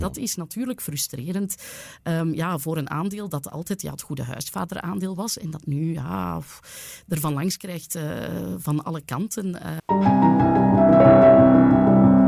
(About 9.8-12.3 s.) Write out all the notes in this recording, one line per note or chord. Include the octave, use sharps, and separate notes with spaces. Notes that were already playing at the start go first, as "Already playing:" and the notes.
G3 A#5
C3 G#5
E3 A#5
C2 G#5
G3 G#5
C3 E5
E3 E5
C#5
C2
G3 E5
C3
E3
C2
G3
C3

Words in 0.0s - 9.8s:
dat is natuurlijk frustrerend um, ja, voor een aandeel dat altijd ja, het goede huisvaderaandeel was en dat nu ja, er van langs krijgt eh, van alle kanten.